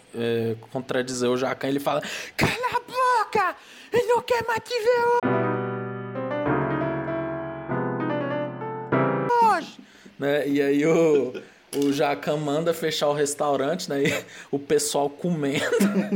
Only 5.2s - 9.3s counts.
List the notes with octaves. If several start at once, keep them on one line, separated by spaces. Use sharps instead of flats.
B2 G3 B3 F4
E4
D#4
C4
D4
D2 C#3 F#3 A#3 D#4
E4
D#4
E4
E4
C3 F3 G#3 B3
D#4
D4
C#4
D4
A4
C#3 E3 G3 C4 E4 A#4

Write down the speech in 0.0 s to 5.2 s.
é, contradizer o Jacan, ele fala, cala a boca, ele não quer mais te ver